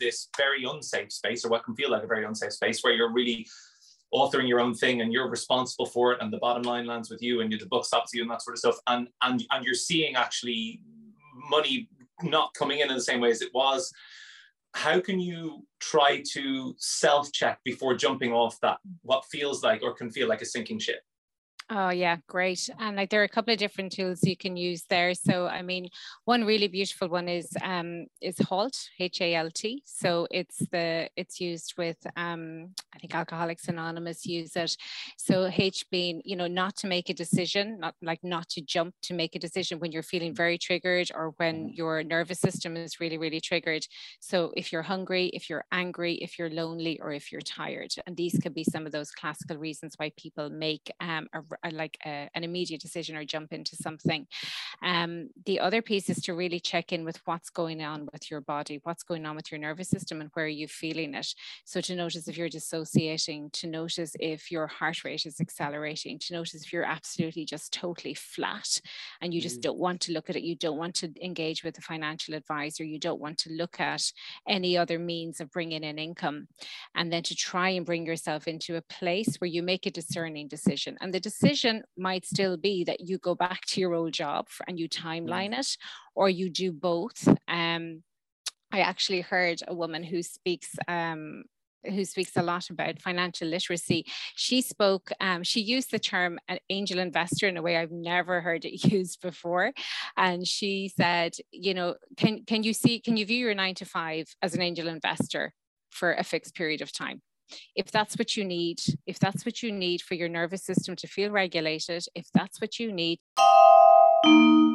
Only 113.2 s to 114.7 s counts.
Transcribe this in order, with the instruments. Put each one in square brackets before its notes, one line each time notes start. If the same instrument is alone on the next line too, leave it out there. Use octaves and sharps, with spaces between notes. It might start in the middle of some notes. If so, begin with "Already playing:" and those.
[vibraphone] E5 F5 G5 C6 D#6
A#3 D#4